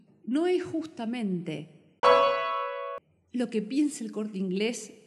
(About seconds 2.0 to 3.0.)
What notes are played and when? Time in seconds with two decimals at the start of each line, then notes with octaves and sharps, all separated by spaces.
2.03 B4 C#5 E5 C#6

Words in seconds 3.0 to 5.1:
lo que piensa el corte inglés,